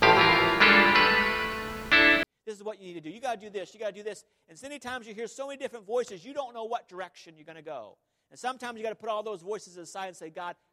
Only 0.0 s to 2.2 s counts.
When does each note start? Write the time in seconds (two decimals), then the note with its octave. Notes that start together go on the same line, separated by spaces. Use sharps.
0.02 A1 A2 F3 G4 F5
0.17 E3 F4 A#4
0.60 G3 G#3 D4 F4 G4 A4
0.95 A3 B4
1.92 D4 E4 A4